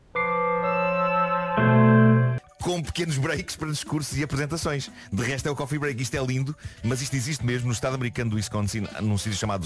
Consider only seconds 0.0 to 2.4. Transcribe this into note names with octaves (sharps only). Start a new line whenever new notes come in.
F3 B4 D6 C7
C#5 E6
B2 A3 F#4 C5 D5 G#6